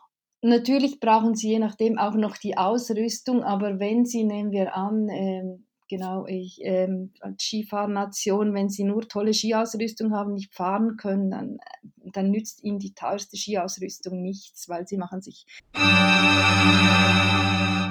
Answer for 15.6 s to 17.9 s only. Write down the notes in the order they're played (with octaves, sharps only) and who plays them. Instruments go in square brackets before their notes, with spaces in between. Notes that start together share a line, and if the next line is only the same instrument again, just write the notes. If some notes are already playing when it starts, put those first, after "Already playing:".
[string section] G2 F#3 D4 G5 D#6 E6